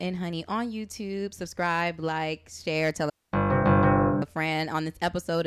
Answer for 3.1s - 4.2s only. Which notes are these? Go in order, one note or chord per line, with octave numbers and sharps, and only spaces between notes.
G1
C3
G1
C3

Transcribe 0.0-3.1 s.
and Honey on YouTube. Subscribe, like, share, tell